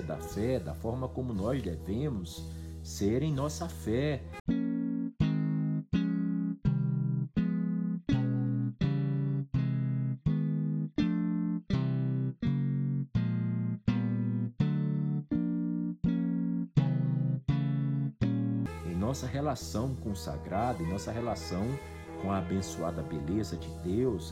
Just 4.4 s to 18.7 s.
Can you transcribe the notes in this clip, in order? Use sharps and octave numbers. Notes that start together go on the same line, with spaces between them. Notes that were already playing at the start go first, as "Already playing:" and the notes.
F3 A#3 C#4
D#3 G#3 C4
F3 G#3 C#4
C3 D#3 G3
F3 G#3 B3
B2 G#3 C#4
C#3 E3 G3
C3 E3 G#3
D#3 G#3 B3
F3 A3 D4
C3 E3 G3
C#3 F#3 A#3
A#2 F3 G#3
A#2 G3 B3
D3 F#3 A3
F3 A#3 D4
F3 A#3 C#4
C3 D#3 F#3 B3
C#3 E3 A3
A#2 G3 A#3 C#4